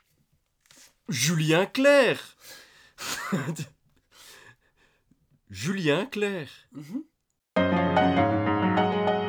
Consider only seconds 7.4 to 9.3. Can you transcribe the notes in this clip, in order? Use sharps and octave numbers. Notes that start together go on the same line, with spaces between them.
F#2 C5 D#5
F3 C#5 F5
C#3
F#2 D#5 F#5
G#2 C#5 F5
G#2
G#2
F#3
G#3 D#5 F#5
G#3
D#5 F#5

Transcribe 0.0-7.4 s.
Julien Clerc Julien Clerc Mhm.